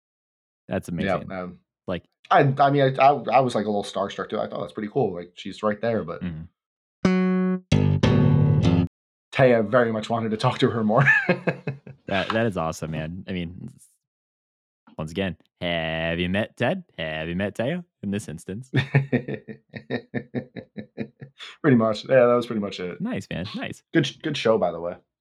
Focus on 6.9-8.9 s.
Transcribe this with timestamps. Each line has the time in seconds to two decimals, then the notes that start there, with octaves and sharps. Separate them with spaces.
7.05 F#3
7.72 G1
8.03 D1 G1 B2
8.63 G#1 F2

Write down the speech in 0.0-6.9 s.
That's yeah. amazing. Um, Like- I, I mean, I, I, I was like a little starstruck too. I thought that's pretty cool. Like she's right there, but Mhm.